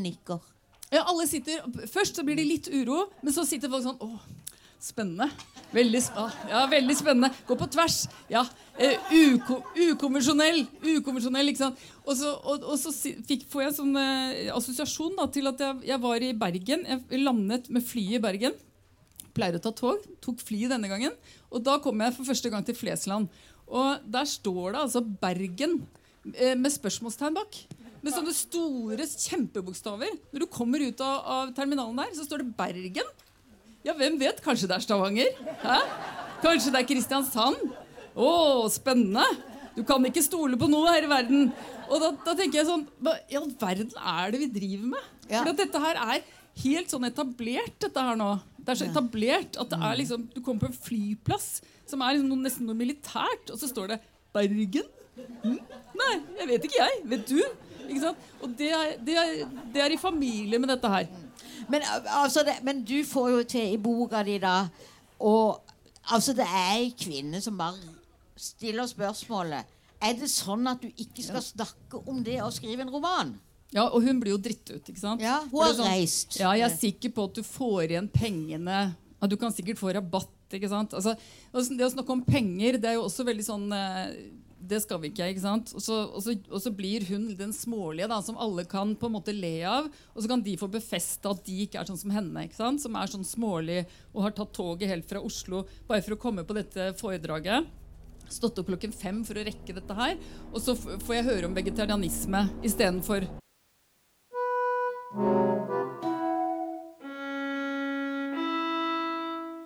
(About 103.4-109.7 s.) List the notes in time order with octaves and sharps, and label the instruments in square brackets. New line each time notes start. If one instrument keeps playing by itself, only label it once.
[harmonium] B4
C3 F#3 G#3
C3 F4 G4 B4
[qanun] E4 [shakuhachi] F#5
[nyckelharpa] C#4
E4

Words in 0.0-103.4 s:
nikker. Ja, alle sitter, Først så blir det litt uro, men så sitter folk sånn Åh, spennende. Veldig, sp- ah, ja, veldig spennende. Gå på tvers. Ja, eh, uko, Ukonvensjonell. Ukonvensjonell, ikke sant. Og så, og, og så fikk, får jeg en sånn eh, assosiasjon da, til at jeg, jeg var i Bergen. Jeg landet med flyet i Bergen. Pleier å ta tog. Tok flyet denne gangen. Og da kom jeg for første gang til Flesland. Og der står det altså Bergen eh, med spørsmålstegn bak. Med sånne store kjempebokstaver. Når du kommer ut av, av terminalen der, så står det Bergen. Ja, hvem vet? Kanskje det er Stavanger? Hæ? Kanskje det er Kristiansand? Å, spennende! Du kan ikke stole på noe her i verden. Og da, da tenker jeg sånn Hva i all verden er det vi driver med? Ja. For at dette her er helt sånn etablert, dette her nå. Det er så etablert at det er liksom Du kommer på en flyplass som er liksom noe, nesten noe militært, og så står det Bergen? Hm? Nei, jeg vet ikke, jeg. Vet du? Ikke sant? Og det er, det, er, det er i familie med dette her. Men, altså det, men du får jo til i boka di, da Og altså, det er ei kvinne som bare stiller spørsmålet Er det sånn at du ikke skal snakke om det å skrive en roman? Ja, Og hun blir jo dritt ut. ikke sant? Ja, hun har sånn- reist. Ja, Jeg er sikker på at du får igjen pengene. Ja, du kan sikkert få rabatt. ikke sant? Altså, Det å snakke om penger, det er jo også veldig sånn eh, Det skal vi ikke. ikke sant? Og så, og så, og så blir hun den smålige da, som alle kan på en måte le av. Og så kan de få befeste at de ikke er sånn som henne. ikke sant? Som er sånn smålig og har tatt toget helt fra Oslo bare for å komme på dette foredraget stått opp klokken fem for å rekke dette her. Og så får jeg høre om vegetarianisme istedenfor